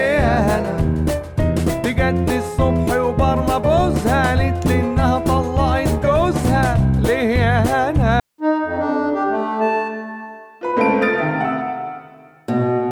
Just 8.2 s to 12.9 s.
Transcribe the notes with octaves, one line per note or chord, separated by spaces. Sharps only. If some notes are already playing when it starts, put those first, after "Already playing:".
D#4
F2
D4
G4
A3
A5
F4 B4 B5
C#2 A3 C5 F5 A5 D7
D#6 F6 A6 D7
C3 D#3 E5
F#5 E6
B2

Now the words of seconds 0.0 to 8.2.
يا هنا دي جت الصبح وبرمى بوزها قالت لي